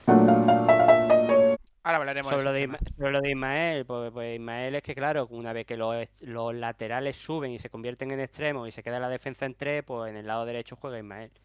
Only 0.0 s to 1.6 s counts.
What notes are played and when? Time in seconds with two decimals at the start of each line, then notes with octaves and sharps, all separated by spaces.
0.08 A#2 F#3 A3 D4 F#5
0.28 F5
0.48 F5
0.68 E5
0.79 F5
0.88 E5
1.10 D#5
1.29 C#5